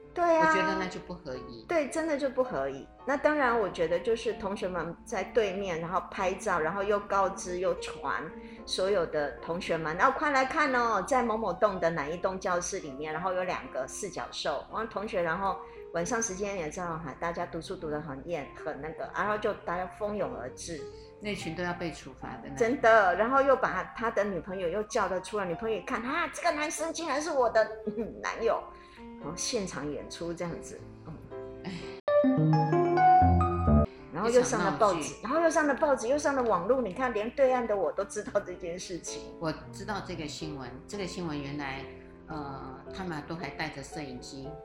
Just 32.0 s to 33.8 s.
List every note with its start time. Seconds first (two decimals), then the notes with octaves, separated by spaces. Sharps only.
32.08 D5
32.24 C4
32.38 D#3
32.53 G#5
32.72 F4
32.85 F4
32.97 F#5
33.22 F2
33.41 D#6
33.67 D2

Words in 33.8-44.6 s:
然后又上了报纸，然后又上了报纸，又上了网络。你看，连对岸的我都知道这件事情。我知道这个新闻，这个新闻原来，呃，他们都还带着摄影机，